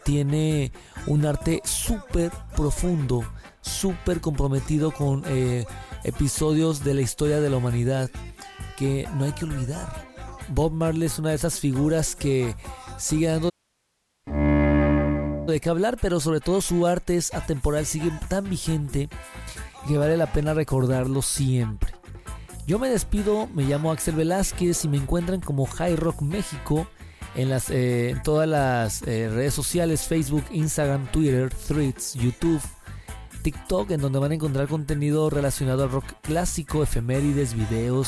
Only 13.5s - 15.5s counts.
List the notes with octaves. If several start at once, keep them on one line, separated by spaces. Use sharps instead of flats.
D2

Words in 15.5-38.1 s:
de qué hablar, pero sobre todo su arte es atemporal, sigue tan vigente que vale la pena recordarlo siempre. Yo me despido, me llamo Axel Velázquez y me encuentran como High Rock México en, eh, todas las eh, redes sociales, Facebook, Instagram, Twitter, Threads, YouTube, TikTok, en donde van a encontrar contenido relacionado al rock clásico, efemérides, videos,